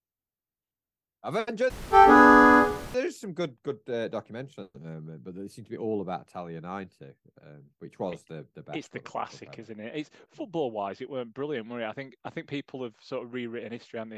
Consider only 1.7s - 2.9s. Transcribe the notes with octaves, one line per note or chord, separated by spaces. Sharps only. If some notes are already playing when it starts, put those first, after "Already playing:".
G4 A4 G5
B3 D4 G#4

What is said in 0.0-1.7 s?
I've enjoyed.